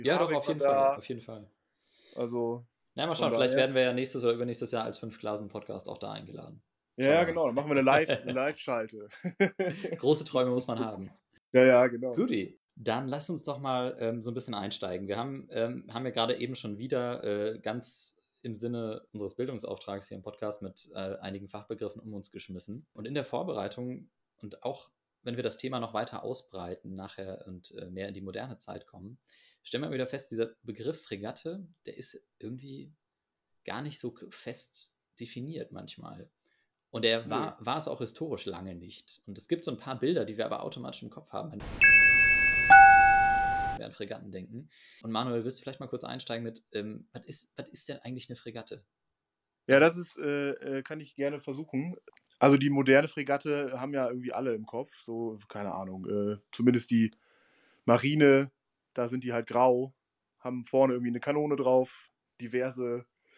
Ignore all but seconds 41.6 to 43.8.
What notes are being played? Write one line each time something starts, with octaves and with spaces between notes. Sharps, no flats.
G#6 C#7 E7
G5 F#6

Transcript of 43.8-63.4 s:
wir an Fregatten denken. Und Manuel, willst du vielleicht mal kurz einsteigen mit, ähm, was, ist, was ist denn eigentlich eine Fregatte? Ja, das ist, äh, äh, kann ich gerne versuchen. Also die moderne Fregatte haben ja irgendwie alle im Kopf. So, keine Ahnung. Äh, zumindest die Marine, da sind die halt grau, haben vorne irgendwie eine Kanone drauf, diverse